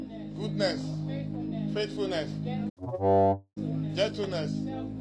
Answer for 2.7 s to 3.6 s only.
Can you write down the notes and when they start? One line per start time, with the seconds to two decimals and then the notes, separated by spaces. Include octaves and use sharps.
2.79 F#2
2.85 B2
2.91 F#3
2.97 G2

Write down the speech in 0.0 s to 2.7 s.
goodness, faithfulness,